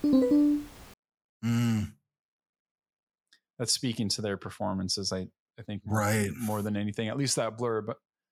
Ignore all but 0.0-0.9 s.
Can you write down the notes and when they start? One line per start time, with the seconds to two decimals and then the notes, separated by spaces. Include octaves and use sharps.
0.04 D4
0.13 C4
0.22 B4
0.31 D4